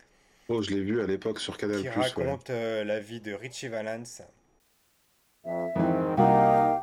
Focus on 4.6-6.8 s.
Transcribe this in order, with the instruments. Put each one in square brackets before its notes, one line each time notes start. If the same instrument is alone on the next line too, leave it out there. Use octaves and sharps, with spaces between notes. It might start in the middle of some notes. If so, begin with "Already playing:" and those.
[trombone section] F2 [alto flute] E5
[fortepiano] F2 E3 [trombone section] G#2 D#3 C4
[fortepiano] C2 F#4 [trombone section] A#3 D#4 [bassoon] G4 [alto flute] F5